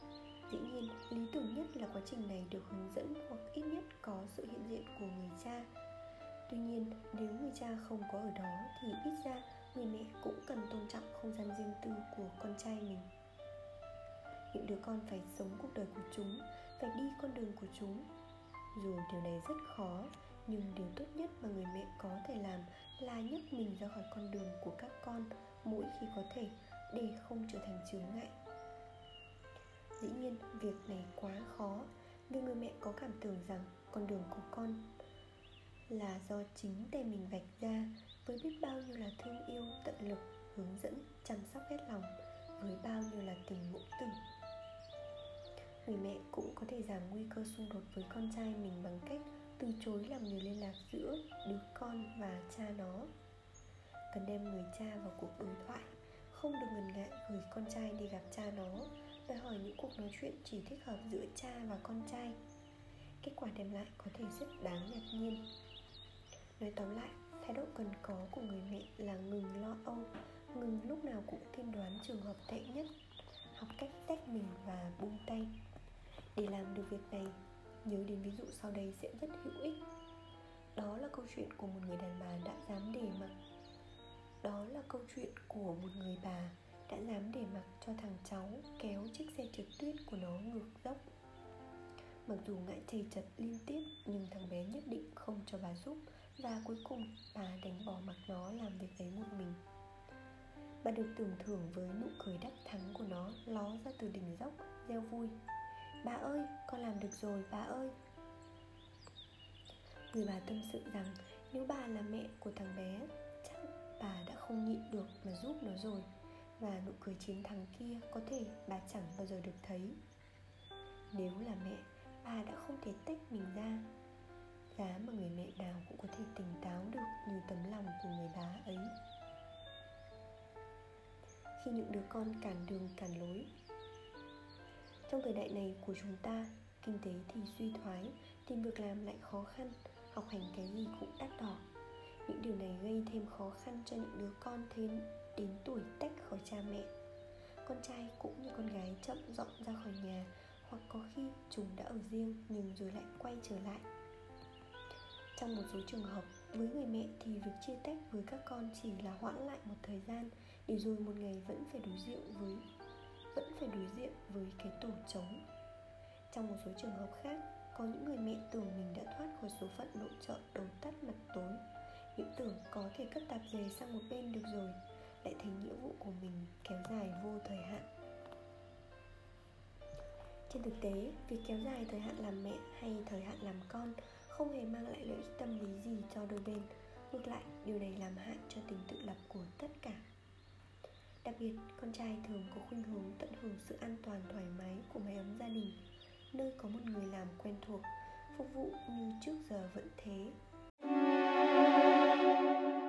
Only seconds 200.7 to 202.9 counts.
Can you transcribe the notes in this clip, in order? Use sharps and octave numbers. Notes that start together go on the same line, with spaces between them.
C#4 D4 F#4